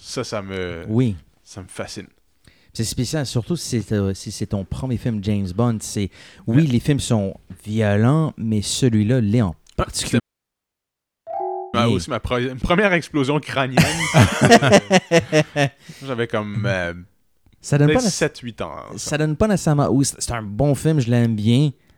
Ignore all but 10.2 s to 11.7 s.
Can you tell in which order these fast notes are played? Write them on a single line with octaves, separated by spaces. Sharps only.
E5 F5 G5 G#5 F#4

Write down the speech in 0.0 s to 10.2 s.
Ça, ça me, Oui. ça me fascine. C'est spécial, surtout si c'est, si c'est ton premier film James Bond. C'est oui, les films sont violents, mais celui-là l'est en C'était particulier.